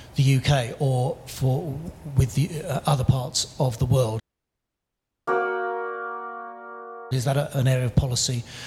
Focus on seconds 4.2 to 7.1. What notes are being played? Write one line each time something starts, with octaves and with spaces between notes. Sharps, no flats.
A#3 F#4 D5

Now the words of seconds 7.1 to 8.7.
Is that a, an area of policy